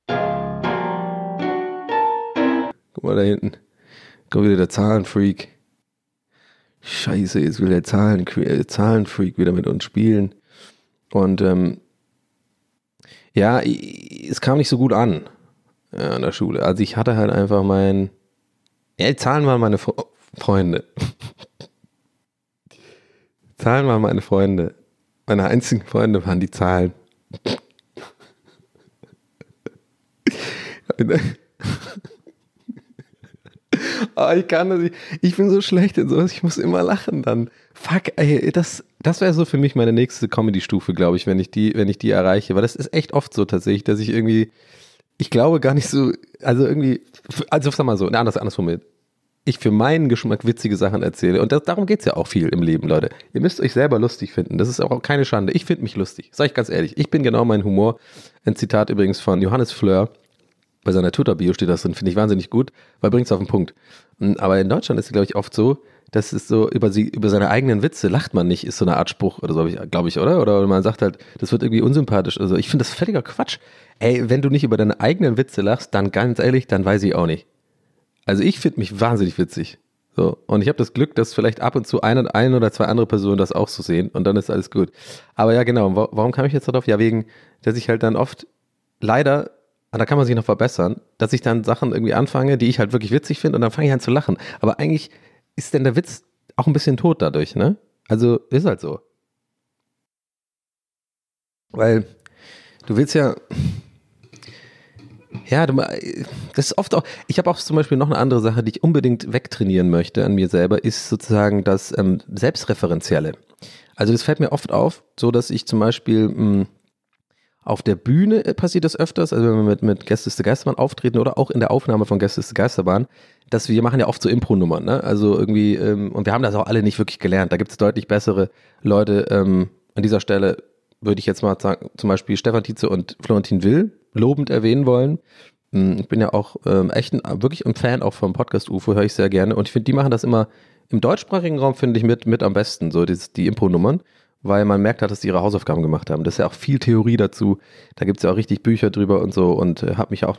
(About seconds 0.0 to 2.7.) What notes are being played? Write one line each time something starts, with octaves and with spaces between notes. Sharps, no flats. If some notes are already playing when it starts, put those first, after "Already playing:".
C#2 G#2 F3 G#4 F5
F3 G3 A#3 F#4 G#5 C6
D4 F#4
A#4 A5
C4 C#4 E4 A#4 D5 E5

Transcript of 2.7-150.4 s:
guck mal da hinten, kommt wieder der Zahlenfreak. Scheiße, jetzt will der Zahlen, äh, Zahlenfreak wieder mit uns spielen. Und ähm, ja, es kam nicht so gut an ja, an der Schule. Also ich hatte halt einfach mein, ja, Zahlen waren meine Fre Freunde. Zahlen waren meine Freunde. Meine einzigen Freunde waren die Zahlen. oh, ich kann das nicht. Ich bin so schlecht in sowas. Ich muss immer lachen dann. Fuck, ey, das, das wäre so für mich meine nächste Comedy-Stufe, glaube ich, wenn ich die, wenn ich die erreiche. Weil das ist echt oft so tatsächlich, dass ich irgendwie ich glaube gar nicht so, also irgendwie, also sag mal so, ne, anders, anders formuliert. Ich für meinen Geschmack witzige Sachen erzähle. Und das, darum geht's ja auch viel im Leben, Leute. Ihr müsst euch selber lustig finden. Das ist auch keine Schande. Ich finde mich lustig. Sag ich ganz ehrlich. Ich bin genau mein Humor. Ein Zitat übrigens von Johannes Fleur. Bei seiner Twitter-Bio steht das drin. Finde ich wahnsinnig gut, weil bringt's auf den Punkt. Aber in Deutschland ist es, glaube ich, oft so, das ist so, über, sie, über seine eigenen Witze lacht man nicht, ist so eine Art Spruch oder so, glaube ich, oder? Oder man sagt halt, das wird irgendwie unsympathisch. Also ich finde das völliger Quatsch. Ey, wenn du nicht über deine eigenen Witze lachst, dann ganz ehrlich, dann weiß ich auch nicht. Also ich finde mich wahnsinnig witzig. So, und ich habe das Glück, dass vielleicht ab und zu ein, ein oder zwei andere Personen das auch so sehen und dann ist alles gut. Aber ja, genau, warum kam ich jetzt darauf? Ja, wegen, dass ich halt dann oft leider, da kann man sich noch verbessern, dass ich dann Sachen irgendwie anfange, die ich halt wirklich witzig finde und dann fange ich an zu lachen. Aber eigentlich ist denn der Witz auch ein bisschen tot dadurch, ne? Also ist halt so. Weil du willst ja, ja, du, das ist oft auch, ich habe auch zum Beispiel noch eine andere Sache, die ich unbedingt wegtrainieren möchte an mir selber, ist sozusagen das ähm, Selbstreferenzielle. Also das fällt mir oft auf, so dass ich zum Beispiel mh, hm, auf der Bühne passiert das öfters, also wenn wir mit, mit Gästes der Geisterbahn auftreten oder auch in der Aufnahme von Gästes der Geisterbahn, dass wir machen ja oft so Impro-Nummern, ne? Also irgendwie, ähm, und wir haben das auch alle nicht wirklich gelernt. Da gibt es deutlich bessere Leute. Ähm, an dieser Stelle würde ich jetzt mal sagen, zum Beispiel Stefan Tietze und Florentin Will lobend erwähnen wollen. Hm, ich bin ja auch ähm, echt ein, wirklich ein Fan auch vom Podcast UFO, höre ich sehr gerne. Und ich finde, die machen das immer im deutschsprachigen Raum, finde ich, mit, mit am besten, so die, die Impro-Nummern weil man merkt hat, dass sie ihre Hausaufgaben gemacht haben. Das ist ja auch viel Theorie dazu. Da gibt es ja auch richtig Bücher drüber und so und äh, habe mich auch